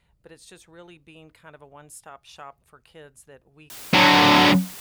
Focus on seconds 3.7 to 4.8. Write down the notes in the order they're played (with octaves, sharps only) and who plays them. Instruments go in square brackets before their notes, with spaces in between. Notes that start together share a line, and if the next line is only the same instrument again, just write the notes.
[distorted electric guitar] D3 F#3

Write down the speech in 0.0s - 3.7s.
But it's just really being kind of a one stop shop for kids that we